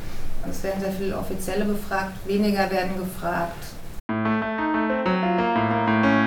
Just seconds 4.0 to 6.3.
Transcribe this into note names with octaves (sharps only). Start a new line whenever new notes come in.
A2
A3
A3
D#4
A3
C4
F#3
F4
A#3
A2
A#3
A2
C#4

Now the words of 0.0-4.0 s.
Es werden sehr viele Offizielle befragt, weniger werden gefragt.